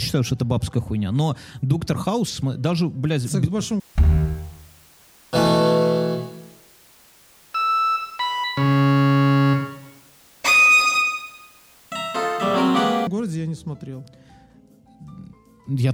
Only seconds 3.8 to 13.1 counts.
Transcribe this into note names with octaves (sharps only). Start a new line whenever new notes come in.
D#2
B2 E3 A3
E6
B5
C#3
D#6
E5 A#5
D#4 F4 A4 C5
A#1 G3 E5
F#3 C4 A#4
G#3 A#3 G4 B4 F#5 G5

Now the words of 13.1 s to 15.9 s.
городе» я не смотрел. Я